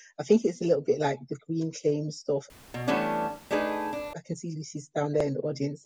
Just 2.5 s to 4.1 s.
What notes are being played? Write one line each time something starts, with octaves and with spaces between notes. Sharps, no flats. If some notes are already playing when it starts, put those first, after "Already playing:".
B2
E3 G3 A3 B3 C#4 D4
A3 D4 D#4 G#4 B4
D4